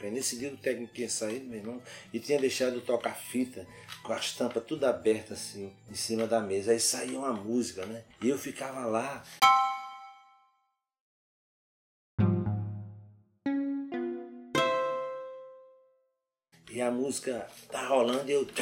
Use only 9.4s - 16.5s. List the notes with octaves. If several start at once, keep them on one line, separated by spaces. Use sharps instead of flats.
G5 C6 E6 C#7 G7
G#2 B2 F3 G3
G#2
C#4
B3 F4
C5 E5